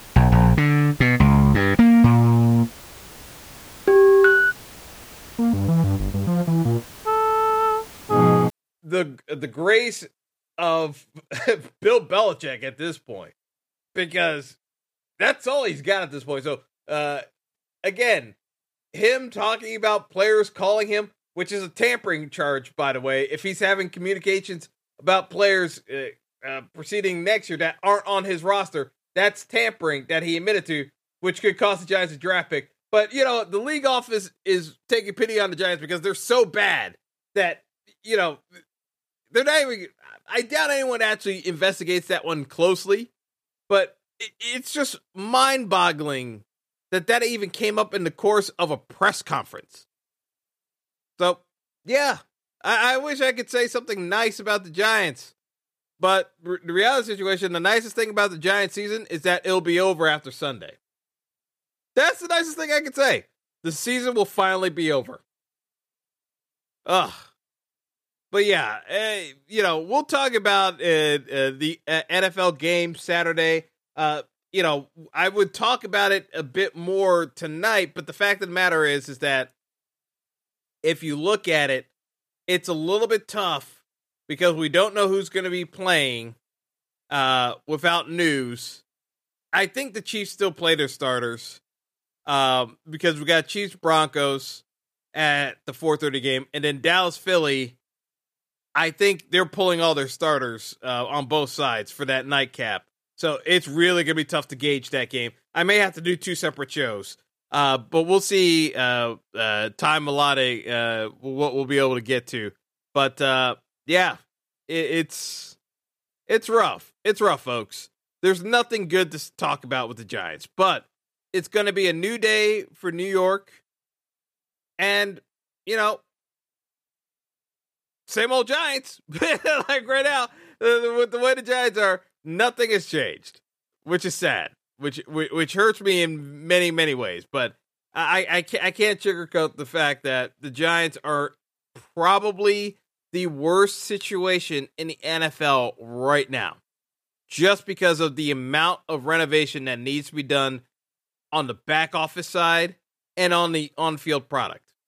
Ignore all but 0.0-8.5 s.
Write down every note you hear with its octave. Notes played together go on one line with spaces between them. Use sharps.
B1
A#1
D3
B2
C#2
G2
A#3
A#2
G4
F#6
A#3
G2
E3
G2
G1
G2
F3
E3
A#2
A4
G#2 B2 F3 G#4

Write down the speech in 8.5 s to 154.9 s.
the the grace of Bill Belichick at this point, because that's all he's got at this point. So, uh, again, him talking about players calling him, which is a tampering charge, by the way, if he's having communications about players uh, uh, proceeding next year that aren't on his roster, that's tampering that he admitted to, which could cost the Giants a draft pick. But you know, the league office is taking pity on the Giants because they're so bad that you know they're not even. I doubt anyone actually investigates that one closely, but it, it's just mind-boggling that that even came up in the course of a press conference. So, yeah, I, I wish I could say something nice about the Giants. But the reality situation, the nicest thing about the Giants season is that it'll be over after Sunday. That's the nicest thing I can say. The season will finally be over. Ugh. But yeah, uh, you know, we'll talk about uh, uh, the uh, NFL game Saturday. Uh, you know, I would talk about it a bit more tonight, but the fact of the matter is, is that if you look at it, it's a little bit tough because we don't know who's going to be playing uh, without news. I think the Chiefs still play their starters um, because we got Chiefs Broncos at the 4:30 game, and then Dallas Philly. I think they're pulling all their starters uh, on both sides for that nightcap. So it's really going to be tough to gauge that game. I may have to do two separate shows, uh, but we'll see. Uh, uh, time allotted, uh, what we'll be able to get to. But uh, yeah, it, it's it's rough. It's rough, folks. There's nothing good to talk about with the Giants, but it's going to be a new day for New York, and you know, same old Giants. like right now, with the way the Giants are, nothing has changed, which is sad, which which hurts me in many many ways. But I I can't, I can't sugarcoat the fact that the Giants are probably the worst situation in the NFL right now, just because of the amount of renovation that needs to be done on the back office side and on the on field product.